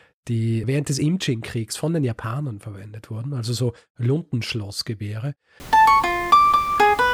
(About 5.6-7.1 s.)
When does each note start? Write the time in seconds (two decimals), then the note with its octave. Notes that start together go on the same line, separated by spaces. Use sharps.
5.73 A5
5.87 C#6
6.04 F4
6.32 D6
6.54 D6
6.80 G#4
6.99 B4